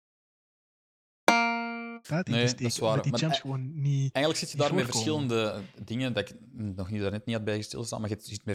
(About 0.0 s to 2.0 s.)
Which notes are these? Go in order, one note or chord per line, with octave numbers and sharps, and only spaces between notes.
A#3